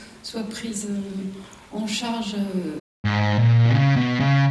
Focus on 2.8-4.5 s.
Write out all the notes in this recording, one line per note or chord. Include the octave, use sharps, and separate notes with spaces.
G#2
A#2
B2
C#3
B2
C#3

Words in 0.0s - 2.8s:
soient prises euh, en charge